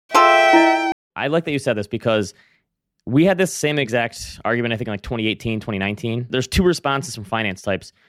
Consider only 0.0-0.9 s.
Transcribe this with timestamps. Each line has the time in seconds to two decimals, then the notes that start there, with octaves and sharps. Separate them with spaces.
0.14 F4 G#4 A4 E5 G5
0.53 E4 D#5